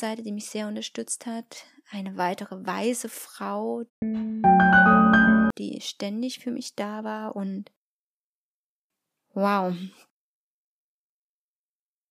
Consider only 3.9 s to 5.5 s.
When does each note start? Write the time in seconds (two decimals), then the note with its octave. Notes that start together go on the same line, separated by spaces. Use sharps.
4.02 A3
4.44 F#3 G5
4.60 G6
4.73 F#6
4.86 A3 D#6
5.13 G6
5.27 A3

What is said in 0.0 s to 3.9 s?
Seite, die mich sehr unterstützt hat. Eine weitere weise Frau,